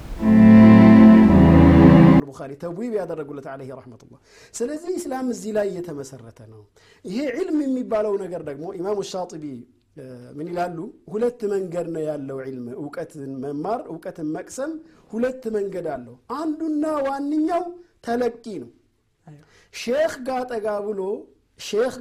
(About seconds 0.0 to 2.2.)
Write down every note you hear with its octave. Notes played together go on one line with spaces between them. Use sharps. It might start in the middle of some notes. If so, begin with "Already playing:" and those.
A2 F#3 A3 C4 E4
E2 C#3 E3 G3 C4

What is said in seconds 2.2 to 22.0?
ልቡኻሪ ተብዊብ ያደረጉለት ዓለይሂ ረሕመቱላህ ስለዚህ ኢስላም እዚህ ላይ የተመሰረተ ነው ይሄ ዒልም የሚባለው ነገር ደግሞ ኢማሙ ሻጢቢ ምን ይላሉ? ሁለት መንገድ ነው ያለው ዒልም እውቀትን መማር እውቀትን መቅሰም ሁለት መንገድ አለው። አንዱና ዋንኛው تلقي ነው። ሼክ ጋር ጠጋ ብሎ ሼክ